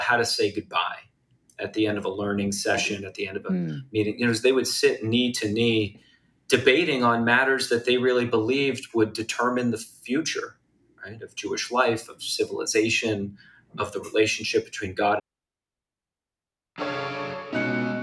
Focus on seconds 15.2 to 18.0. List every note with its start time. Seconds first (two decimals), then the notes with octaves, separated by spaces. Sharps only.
16.78 F#3 D4 G#4 A4 C#5 F5
17.53 B2 G#3 C#4 D#4 F#6 C#7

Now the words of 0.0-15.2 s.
how to say goodbye at the end of a learning session, at the end of a Mm. meeting. You know, they would sit knee to knee debating on matters that they really believed would determine the future, right, of Jewish life, of civilization, of the relationship between God